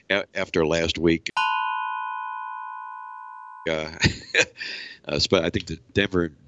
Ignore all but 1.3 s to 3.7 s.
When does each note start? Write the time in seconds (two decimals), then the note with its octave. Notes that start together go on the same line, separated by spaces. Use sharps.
1.37 A5 B5 C6 F#6 D#7 G7